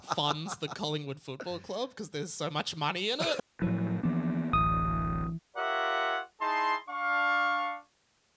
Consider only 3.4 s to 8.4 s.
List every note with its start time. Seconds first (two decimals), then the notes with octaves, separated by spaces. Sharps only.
3.62 A2 F3 F#3 E4 B4 C#5
4.03 D2 E3 F3 A#3 B3 D4
4.53 D1 A1 E3 D#6
5.56 F4 G4 A#4 C#5 E5 F#5
6.41 D#4 E4 G#4 A5 C6
6.89 D4 F5 C#6